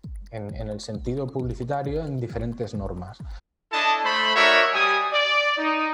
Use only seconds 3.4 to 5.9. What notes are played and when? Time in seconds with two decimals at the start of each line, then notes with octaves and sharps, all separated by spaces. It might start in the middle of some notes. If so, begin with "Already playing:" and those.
3.72 D4 E4 A4 D#5 A5
4.04 A3 C5 B5
4.35 D#4 F#4 A#4 C#5 D5 E5
4.73 G3 G#5 D#6
5.12 D5
5.58 D#4